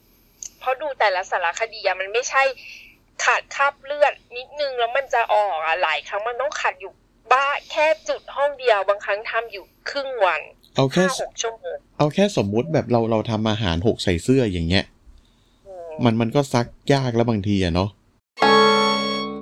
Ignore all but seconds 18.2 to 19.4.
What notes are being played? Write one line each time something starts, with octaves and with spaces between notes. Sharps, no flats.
C#2 D3 C#4 A4 C#6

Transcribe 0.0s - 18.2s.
เพราะดูแต่ละสารคดีอะมันไม่ใช่ขาดคราบเลือดนิดนึงแล้วมันจะออกอะหลายครั้งมันต้องขัดอยู่บ้าแค่จุดห้องเดียวบางครั้งทำอยู่ครึ่งวันเอาแค่ห้าหกชั่วโมงเอาแค่สมมุติแบบเราเราทำอาหารหกใส่เสื้ออย่างเงี้ยอืมมันมันก็ซักยากแล้วบางทีอะเนาะ